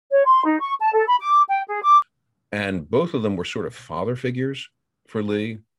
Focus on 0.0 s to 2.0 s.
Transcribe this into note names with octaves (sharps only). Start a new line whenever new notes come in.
C#5
C6
D#4
C#6
A5
A4
B5
D6
G5
G#4
D6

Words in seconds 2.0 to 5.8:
and both of them were sort of father figures for Lee.